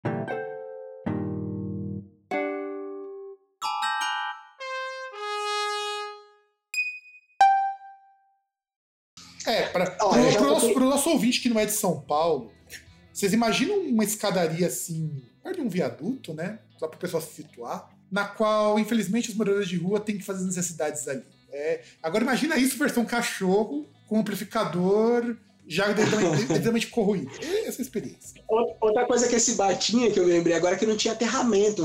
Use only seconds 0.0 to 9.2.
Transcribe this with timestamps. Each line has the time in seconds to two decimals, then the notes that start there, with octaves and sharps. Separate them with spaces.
0.05 A#2 D3 E3 G3 A3
0.28 A4 C5 F#5 G5
1.06 G2 A#2 D#3
2.31 D4 G4 F#5
3.62 G#5 A5 B5 D6 E6
3.82 A5 E6 G6 A#6 F#7
4.01 G#5 B5 F#6 D7 F#7 G7
4.60 C5
5.13 G#4
6.74 D#7
7.41 G5